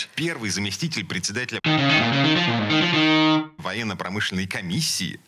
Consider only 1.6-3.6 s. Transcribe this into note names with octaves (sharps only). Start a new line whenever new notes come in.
D#3
C#3
D#3
G#2
A#2
C#3
D#3
F3
A#2
G#2
D#3
F3
D#3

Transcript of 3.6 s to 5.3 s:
военно-промышленной комиссии.